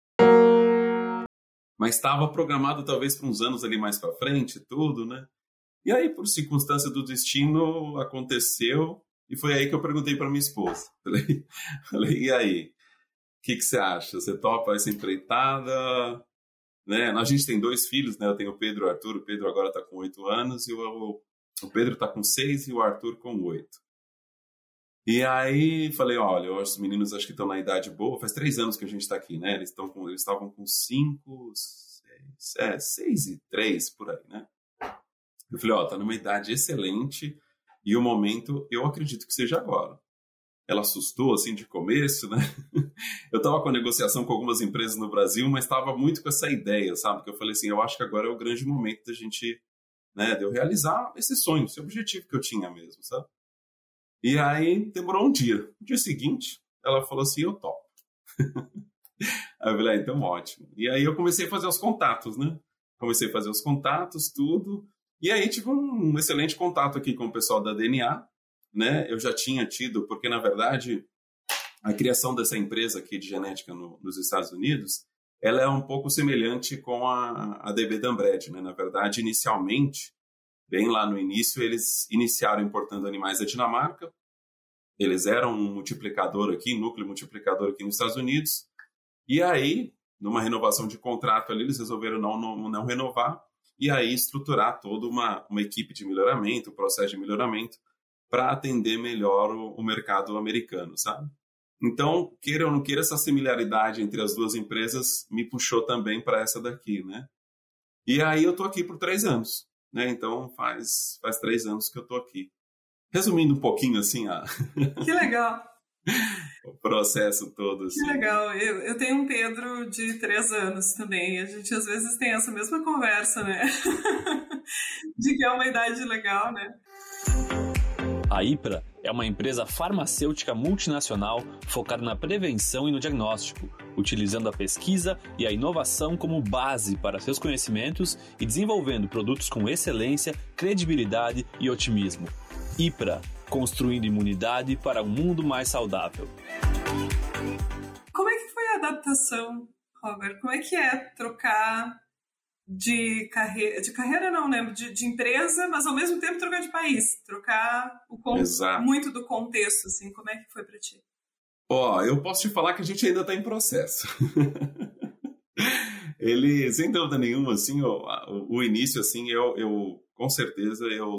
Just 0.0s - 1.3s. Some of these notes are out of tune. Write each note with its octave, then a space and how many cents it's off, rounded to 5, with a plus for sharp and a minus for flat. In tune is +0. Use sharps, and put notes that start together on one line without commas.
F#3 +0 A#3 +0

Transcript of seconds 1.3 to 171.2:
Mas estava programado talvez para uns anos ali mais para frente, tudo, né? E aí, por circunstância do destino, aconteceu e foi aí que eu perguntei para minha esposa. Falei, falei e aí? O que, que você acha? Você topa essa empreitada? Né? A gente tem dois filhos, né? Eu tenho o Pedro e o Arthur. O Pedro agora está com oito anos e o, o Pedro está com seis e o Arthur com oito. E aí falei, olha, os meninos acho que estão na idade boa, faz três anos que a gente está aqui, né? Eles estão eles estavam com cinco, seis, é, seis e três por aí, né? Eu falei, ó, tá numa idade excelente e o momento eu acredito que seja agora. Ela assustou assim de começo, né? Eu estava com a negociação com algumas empresas no Brasil, mas estava muito com essa ideia, sabe? Que eu falei assim, eu acho que agora é o grande momento da gente, né, de eu realizar esse sonho, esse objetivo que eu tinha mesmo, sabe? E aí demorou um dia. No dia seguinte, ela falou assim: eu topo. aí eu falei: ah, então ótimo. E aí eu comecei a fazer os contatos, né? Comecei a fazer os contatos, tudo. E aí tive um excelente contato aqui com o pessoal da DNA, né? Eu já tinha tido, porque na verdade a criação dessa empresa aqui de genética no, nos Estados Unidos, ela é um pouco semelhante com a, a DB Dambred, né? Na verdade, inicialmente bem lá no início, eles iniciaram importando animais da Dinamarca. Eles eram um multiplicador aqui, núcleo multiplicador aqui nos Estados Unidos. E aí, numa renovação de contrato ali, eles resolveram não, não, não renovar e aí estruturar toda uma, uma equipe de melhoramento, um processo de melhoramento, para atender melhor o, o, mercado americano, sabe? Então, queira ou não queira, essa similaridade entre as duas empresas me puxou também para essa daqui, né? E aí eu tô aqui por três anos né? Então faz, faz três anos que eu estou aqui. Resumindo um pouquinho assim a. Que legal! o processo todo. Assim. Que legal. Eu, eu tenho um Pedro de três anos também. A gente às vezes tem essa mesma conversa, né? de que é uma idade legal, né? A IPRA é uma empresa farmacêutica multinacional focada na prevenção e no diagnóstico, utilizando a pesquisa e a inovação como base para seus conhecimentos e desenvolvendo produtos com excelência, credibilidade e otimismo. IPRA construindo imunidade para um mundo mais saudável. Como é que foi a adaptação, Robert? Como é que é trocar de carreira, de carreira não, né? De, de, empresa, mas ao mesmo tempo trocar de país, trocar o con... muito do contexto, assim, como é que foi para ti? Ó, oh, eu posso te falar que a gente ainda está em processo. Ele, sem dúvida nenhuma, assim, o, o, o início, assim, eu, eu, com certeza, eu